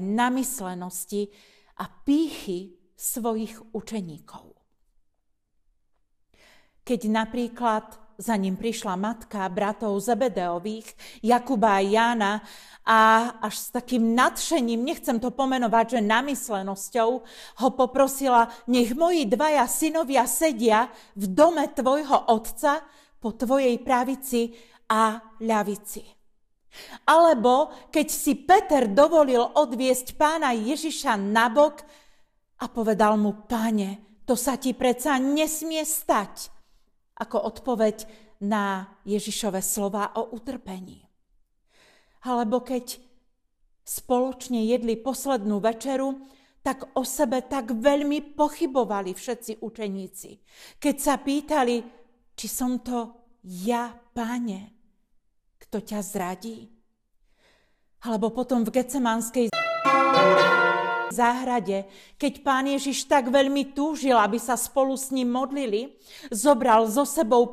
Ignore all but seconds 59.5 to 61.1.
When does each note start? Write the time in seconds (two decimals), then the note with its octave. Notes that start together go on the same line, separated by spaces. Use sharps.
59.53 E5
59.85 C4 E4
60.13 F3 B4
60.36 F4 A#4 B4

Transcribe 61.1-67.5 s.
záhrade, keď pán Ježiš tak veľmi túžil, aby sa spolu s ním modlili, zobral so sebou